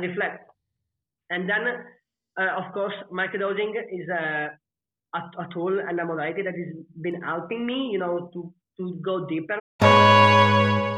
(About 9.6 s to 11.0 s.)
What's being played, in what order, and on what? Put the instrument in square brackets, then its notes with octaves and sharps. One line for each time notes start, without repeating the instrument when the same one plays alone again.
[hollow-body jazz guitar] G#2 [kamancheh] B4 C#5